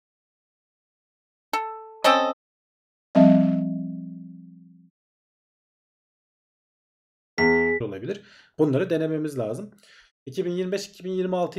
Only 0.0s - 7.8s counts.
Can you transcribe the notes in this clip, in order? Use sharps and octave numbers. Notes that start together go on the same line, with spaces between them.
A4
C4 C#4 A4 D#5
F3 G3 C4 D#5 E5
E2 G#4 B6